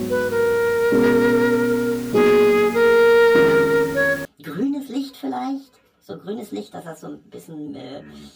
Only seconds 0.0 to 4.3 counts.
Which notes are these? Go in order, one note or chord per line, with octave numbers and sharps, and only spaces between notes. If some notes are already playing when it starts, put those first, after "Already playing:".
Already playing: G#2 F#3 B3 F#4 C#5
B4
A#4
B2 G#3 C#4
A#2 F#3 B3 D#4 G#4
A#4
F2 D#3 G#3 C#4 F4
C#5